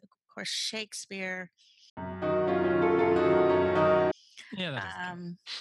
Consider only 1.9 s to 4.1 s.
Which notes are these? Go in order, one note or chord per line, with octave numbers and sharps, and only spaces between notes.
F#2
D#3 D#4 F#4
F#2 C#4 F4
C#4 F4
D#3
F4 A4
F#2 F4 A4
D#4 F#4
D#3
D#4
F#2 C#4
D#3 D#4 F#4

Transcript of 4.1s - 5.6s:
yeah, that. Um,